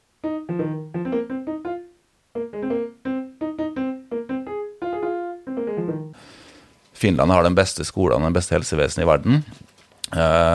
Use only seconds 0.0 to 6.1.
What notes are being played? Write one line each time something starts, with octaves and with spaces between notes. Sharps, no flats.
D#4
F3
D#3
F3
C4
A#3
C4
D#4
F4
A#3
G#3
C4
A#3
C4
D#4
D#4
C4
A#3
C4
G#4
F4
G#4
F4
C4
A#3
G#3
F3
D#3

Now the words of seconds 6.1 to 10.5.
Finland har den beste skolen og den beste helsevesenet i verden.